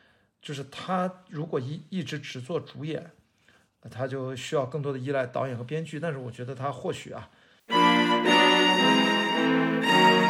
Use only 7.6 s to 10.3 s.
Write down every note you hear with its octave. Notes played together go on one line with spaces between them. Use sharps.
F3 A#3 D4 B5
F#3 B3 D4 A#5
E3 G#3 C4
E3 A3 C4
D#3 F#3 A#3 C#4 A#5